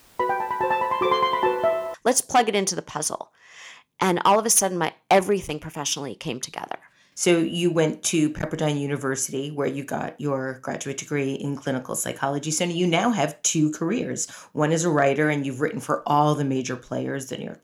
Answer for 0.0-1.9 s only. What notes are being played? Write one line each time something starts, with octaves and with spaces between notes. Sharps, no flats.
F#4 B4 B5
G5
A5
B5
F#4 C5 A5
A5
B5
C6
F#4 A4 C5 D6
C6
C6
B5
F#4 B4 A5
E5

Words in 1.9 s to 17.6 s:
Let's plug it into the puzzle. And all of a sudden, my everything professionally came together. So you went to Pepperdine University where you got your graduate degree in clinical psychology. So you now have two careers. One is a writer and you've written for all the major players, the New York